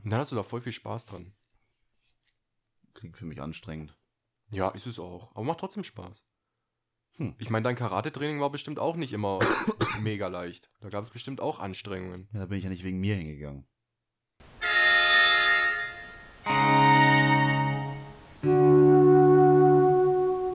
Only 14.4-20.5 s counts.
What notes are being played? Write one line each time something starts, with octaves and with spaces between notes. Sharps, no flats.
F4 G#4 A4 D#5 F5
C#3 G#3 D#4 F#5 A#5
D3 F#4